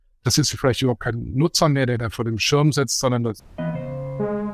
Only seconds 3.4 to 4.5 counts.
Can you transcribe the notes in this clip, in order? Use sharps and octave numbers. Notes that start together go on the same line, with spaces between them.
E3 B3 D#5
C#3 C5
G#3